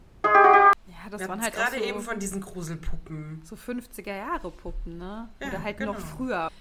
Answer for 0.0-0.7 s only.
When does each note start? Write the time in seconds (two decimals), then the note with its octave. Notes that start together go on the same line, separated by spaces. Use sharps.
0.24 G#3 G#4
0.34 G4
0.44 F#4
0.53 G4